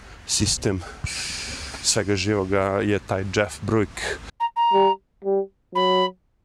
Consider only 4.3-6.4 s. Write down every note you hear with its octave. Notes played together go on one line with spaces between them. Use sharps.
A#5
A#5
G3
G3
F#3 B5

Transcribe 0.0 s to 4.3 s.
sistem svega živoga je taj Jeff Bruick